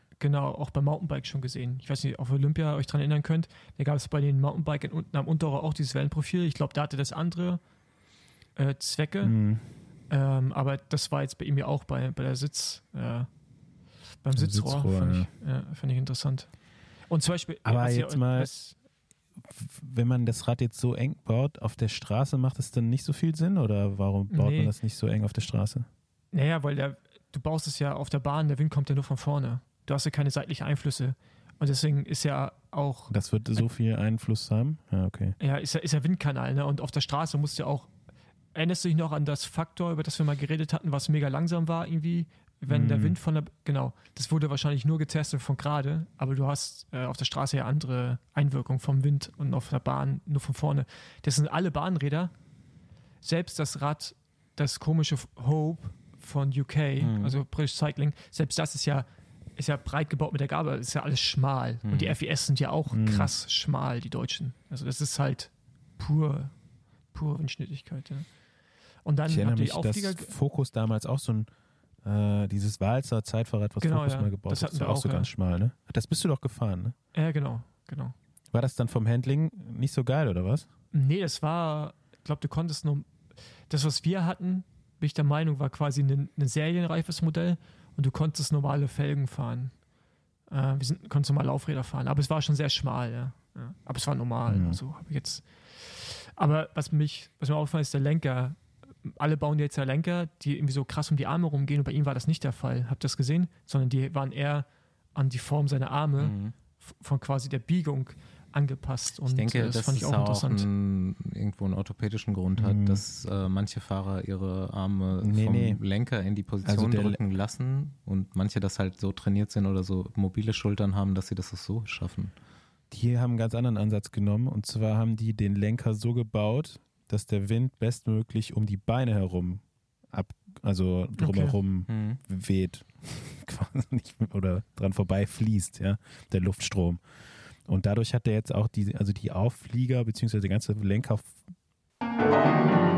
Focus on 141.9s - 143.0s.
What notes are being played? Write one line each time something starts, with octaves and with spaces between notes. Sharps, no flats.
A#3
G#1 D2 D3 A3 B3
G4 D#5 E5 G#5 A#5 C6
D#3 E3 F#3 A#3 G4
G2 F3